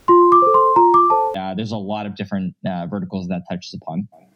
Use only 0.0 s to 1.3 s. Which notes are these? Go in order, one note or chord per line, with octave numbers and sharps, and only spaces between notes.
F4 C6
D6
A4 C5
C6
F4 A#5
D6
A4 C5 A5